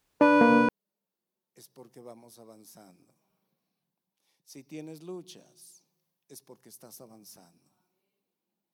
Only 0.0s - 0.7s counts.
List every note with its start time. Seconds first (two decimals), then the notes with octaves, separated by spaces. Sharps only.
0.21 D4 B4
0.41 A#3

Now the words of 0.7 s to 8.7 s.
es porque vamos avanzando. Si tienes luchas, es porque estás avanzando.